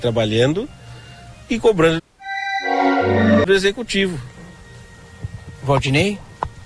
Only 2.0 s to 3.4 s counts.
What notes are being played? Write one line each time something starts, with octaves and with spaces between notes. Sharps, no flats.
G5 B6
C#4 F#4 A#4 B4 F5 F#5
G2 A3 D5 A#6